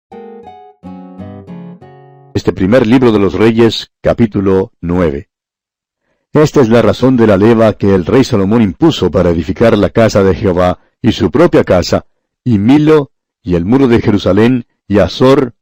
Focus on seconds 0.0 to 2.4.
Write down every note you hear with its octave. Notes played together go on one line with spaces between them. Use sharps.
G#3 A#3 F#4 A4 G5
G#4 F#5
F#3 C4 C#4 F#4
G2 C3 B3 F#4 D#5
C#3 F3 A3 D4
C#3 F#4 C#5